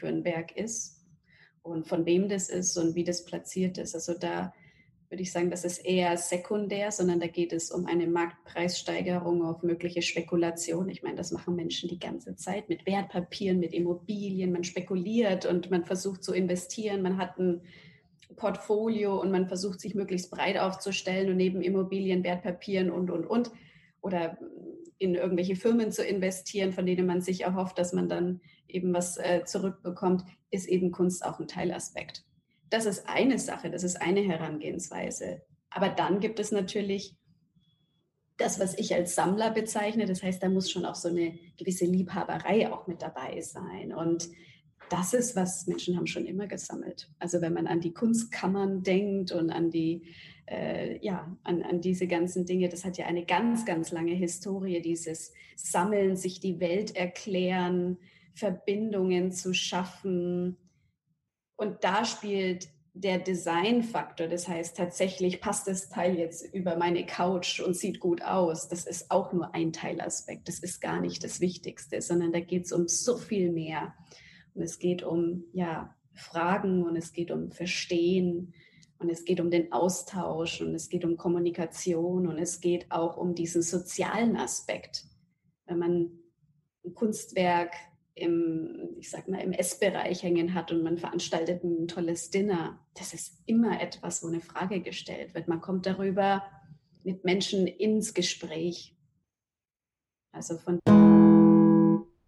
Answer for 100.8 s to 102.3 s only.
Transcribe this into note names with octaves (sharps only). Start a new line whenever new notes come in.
E3 G#3